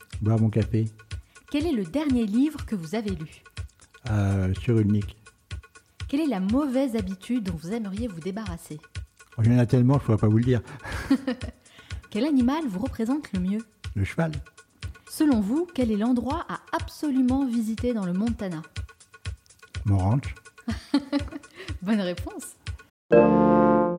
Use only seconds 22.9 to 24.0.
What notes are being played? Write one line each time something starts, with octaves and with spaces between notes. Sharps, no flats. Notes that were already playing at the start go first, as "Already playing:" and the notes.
D2 F3 A#4 D5